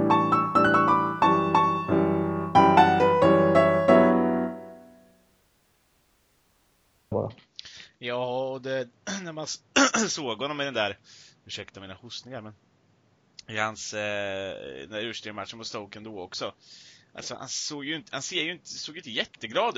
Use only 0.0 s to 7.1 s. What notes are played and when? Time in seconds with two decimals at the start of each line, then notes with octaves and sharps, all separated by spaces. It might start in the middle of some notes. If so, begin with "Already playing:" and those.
Already playing: A2 E3 G3 D4
0.10 A5 C#6
0.32 C#6 E6
0.55 A2 E3 G3 D4 E6
0.64 F#6
0.74 C#6 E6
0.88 B5 D6
1.22 F#2 E3 G3 A5 C#6
1.55 A5 C#6
1.88 F#2 E3 G3
2.55 F#2 E3 G3 G5 B5
2.77 F#5 A5
3.00 B4
3.22 F#2 E3 G3 C#5
3.55 C#5 E5
3.88 G2 F#3 B3 E4 C#5 E5